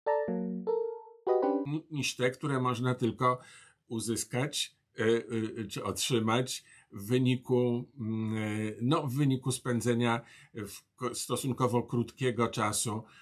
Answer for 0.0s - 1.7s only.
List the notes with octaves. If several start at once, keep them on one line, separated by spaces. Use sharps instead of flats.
A4 D5 A5 A#5
F#3 A#3
A4 A#4
F#4 G4 B4 D#5
C#4 D4 G4 B4 C5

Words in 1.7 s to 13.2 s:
niż te, które można tylko uzyskać E, e, czy otrzymać w wyniku, mm, e, no, w wyniku spędzenia stosunkowo krótkiego czasu